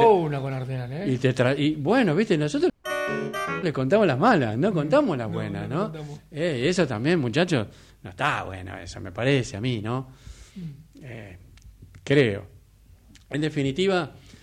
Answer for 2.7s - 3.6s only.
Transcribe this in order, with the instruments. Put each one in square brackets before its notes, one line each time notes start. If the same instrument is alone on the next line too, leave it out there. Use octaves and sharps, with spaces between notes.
[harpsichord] D4 D#5 [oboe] F#4
[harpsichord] D2 C#3
[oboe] G4 [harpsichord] D#5 F5
[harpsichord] E2 [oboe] C#4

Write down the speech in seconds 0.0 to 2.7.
te- una con Arsenal, ¿eh? y, te tra- y bueno, viste, nosotros